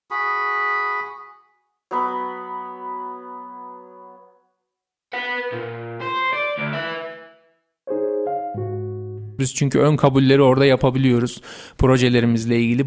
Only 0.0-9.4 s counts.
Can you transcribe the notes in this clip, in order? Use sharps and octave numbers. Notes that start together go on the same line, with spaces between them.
F#4 G#4 B5
F#3 B3 B5
B4 F#5
A#2
C5
D5
D2
B4 E5
D#4 G#4 C5 C#5
F5
G#2 F#4